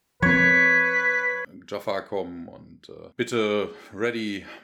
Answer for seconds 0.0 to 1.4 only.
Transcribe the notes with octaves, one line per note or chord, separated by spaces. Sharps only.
F3 C4 B4 C#5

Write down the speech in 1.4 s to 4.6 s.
Jaffa kommen und äh, bitte ready,